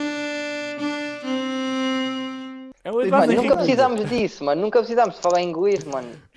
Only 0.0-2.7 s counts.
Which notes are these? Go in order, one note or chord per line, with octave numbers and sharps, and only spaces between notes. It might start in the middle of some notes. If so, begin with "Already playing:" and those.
Already playing: D4
D4
C4